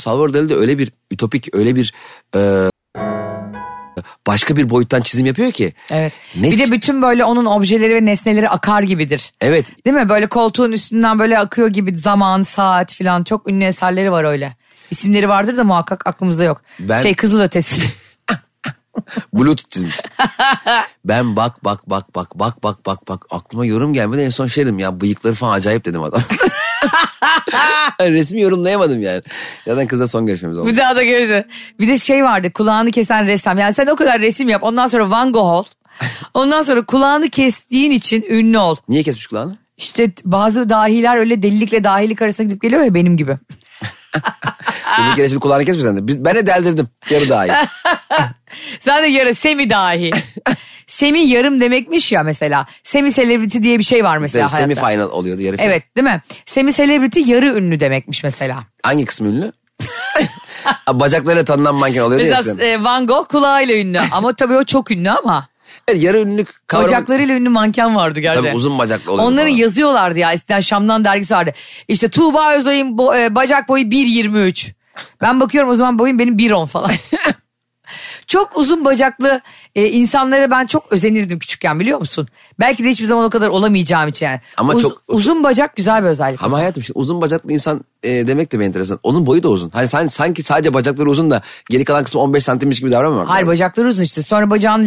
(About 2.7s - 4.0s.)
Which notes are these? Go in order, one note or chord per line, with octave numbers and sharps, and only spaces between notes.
B1 G#2 E4 C#6
B4 G#5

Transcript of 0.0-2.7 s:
Salvador Dali de öyle bir ütopik, öyle bir e,